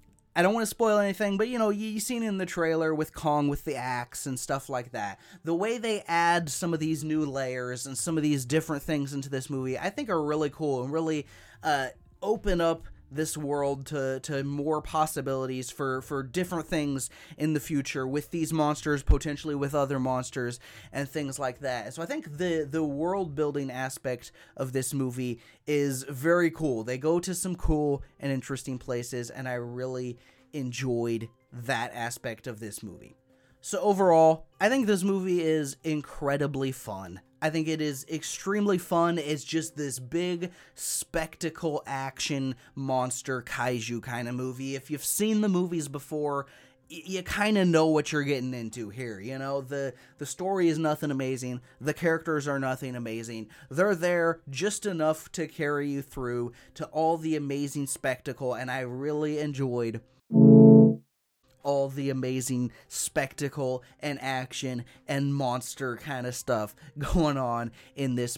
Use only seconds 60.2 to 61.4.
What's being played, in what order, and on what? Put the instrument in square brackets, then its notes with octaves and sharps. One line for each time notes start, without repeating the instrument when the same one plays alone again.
[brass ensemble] C#3 E3 A3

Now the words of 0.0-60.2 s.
I don't want to spoil anything, but you know, you, you seen in the trailer with Kong with the axe and stuff like that. The way they add some of these new layers and some of these different things into this movie, I think are really cool and really uh, open up this world to to more possibilities for for different things in the future with these monsters potentially with other monsters and things like that. So i think the the world building aspect of this movie is very cool. They go to some cool and interesting places and i really enjoyed that aspect of this movie. So overall, I think this movie is incredibly fun. I think it is extremely fun. It's just this big spectacle action monster kaiju kind of movie. If you've seen the movies before, you kind of know what you're getting into here you know the the story is nothing amazing the characters are nothing amazing they're there just enough to carry you through to all the amazing spectacle and i really enjoyed